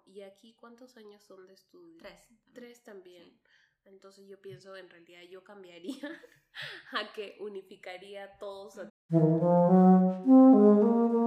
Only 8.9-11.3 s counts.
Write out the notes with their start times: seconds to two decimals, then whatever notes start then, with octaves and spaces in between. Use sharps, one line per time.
9.11 E3
9.20 D#3
9.30 E3
9.39 F3
9.68 F#3
10.25 C4
10.53 G#3
10.82 A#3
11.11 A#3